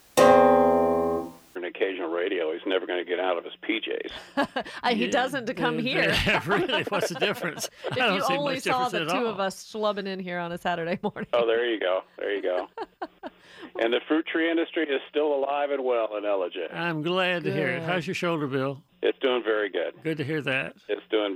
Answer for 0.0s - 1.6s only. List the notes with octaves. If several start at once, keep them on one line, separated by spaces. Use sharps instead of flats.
E2 C4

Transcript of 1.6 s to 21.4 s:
and occasional radio, he's never going to get out of his PJs. Uh, he doesn't to come here. really? What's the difference? I if don't you only saw the two all. of us schlubbing in here on a Saturday morning. Oh, there you go. There you go. and the fruit tree industry is still alive and well in Ellijay. I'm glad to hear it. How's your shoulder, Bill? It's doing very good. Good to hear that. It's doing